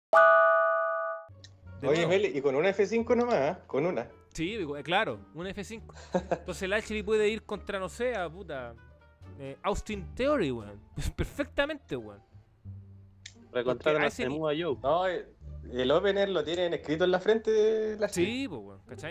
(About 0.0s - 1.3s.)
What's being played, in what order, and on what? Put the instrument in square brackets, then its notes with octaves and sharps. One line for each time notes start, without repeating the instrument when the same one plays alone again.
[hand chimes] E5 G#5 D6 D#6 F#6